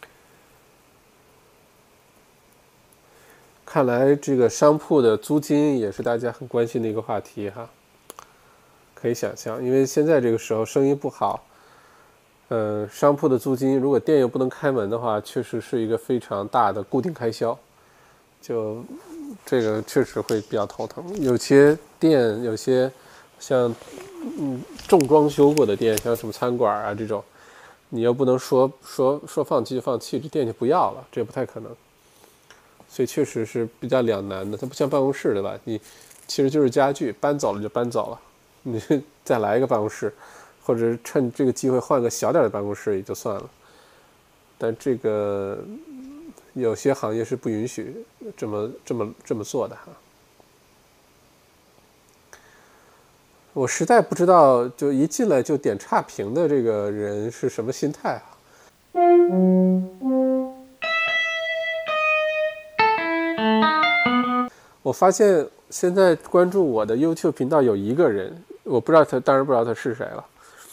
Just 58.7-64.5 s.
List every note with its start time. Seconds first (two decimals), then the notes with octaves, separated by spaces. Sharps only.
58.95 F4
59.29 F#3
60.02 C4
60.84 E5
61.08 E5
61.88 D#5
62.79 A4
62.98 E4
63.38 A3
63.62 D#4
63.83 F5
64.06 B3
64.23 B3